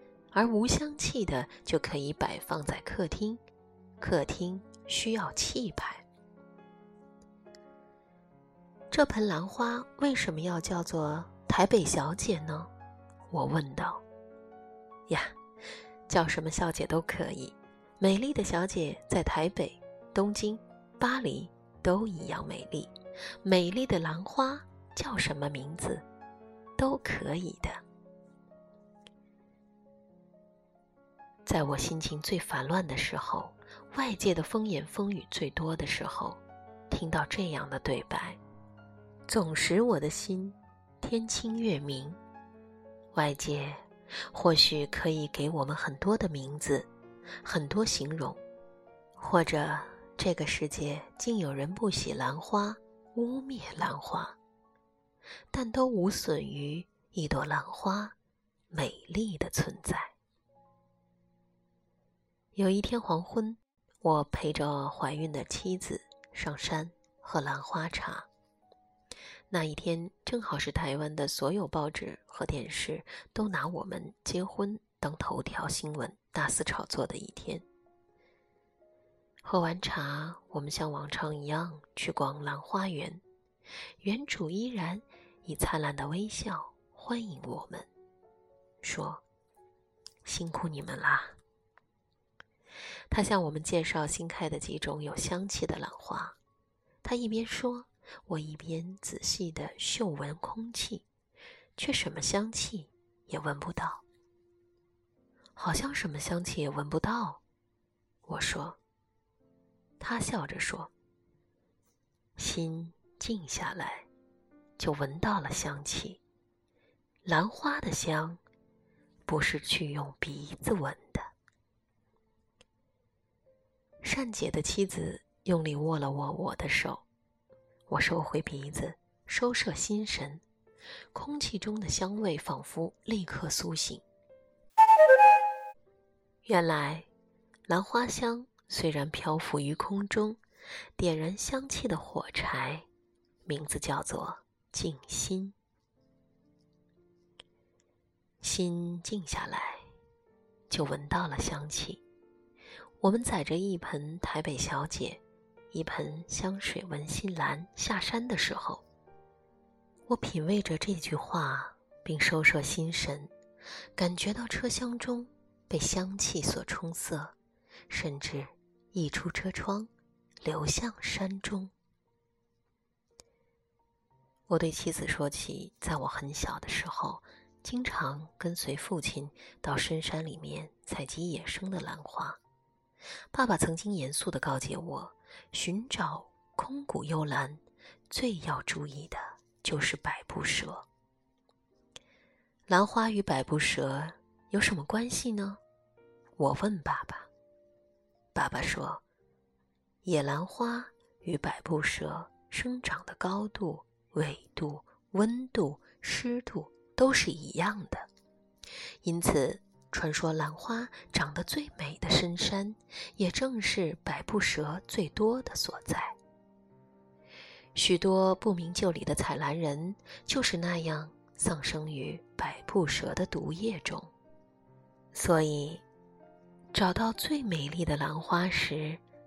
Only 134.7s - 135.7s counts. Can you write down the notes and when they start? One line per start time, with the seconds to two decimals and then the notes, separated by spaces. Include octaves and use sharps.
134.78 A5
134.88 A5
134.98 D#5
135.08 C5
135.18 G#5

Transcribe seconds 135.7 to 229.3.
原来，兰花香虽然漂浮于空中，点燃香气的火柴，名字叫做静心。心静下来，就闻到了香气。我们载着一盆台北小姐，一盆香水文心兰下山的时候，我品味着这句话，并收摄心神，感觉到车厢中。被香气所冲色，甚至溢出车窗，流向山中。我对妻子说起，在我很小的时候，经常跟随父亲到深山里面采集野生的兰花。爸爸曾经严肃地告诫我，寻找空谷幽兰，最要注意的就是百步蛇。兰花与百步蛇。有什么关系呢？我问爸爸。爸爸说：“野兰花与百步蛇生长的高度、纬度、温度、湿度都是一样的，因此，传说兰花长得最美的深山，也正是百步蛇最多的所在。许多不明就里的采兰人就是那样丧生于百步蛇的毒液中。”所以，找到最美丽的兰花时，